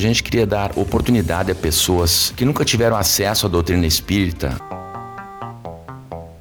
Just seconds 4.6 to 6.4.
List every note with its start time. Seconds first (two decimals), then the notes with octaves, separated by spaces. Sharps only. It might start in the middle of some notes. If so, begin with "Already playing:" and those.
Already playing: D#3 G4
4.71 F#2
4.95 A#2
5.18 G3
5.42 A#2
5.65 E2
5.88 C3
6.12 E2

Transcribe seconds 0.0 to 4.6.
gente queria dar oportunidade a pessoas que nunca tiveram acesso à doutrina espírita,